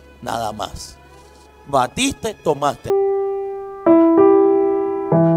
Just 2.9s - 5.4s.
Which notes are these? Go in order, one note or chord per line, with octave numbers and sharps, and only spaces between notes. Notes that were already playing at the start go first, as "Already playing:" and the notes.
Already playing: G4
E4
G4
E3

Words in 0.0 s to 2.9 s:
nada más. Batiste, tomaste.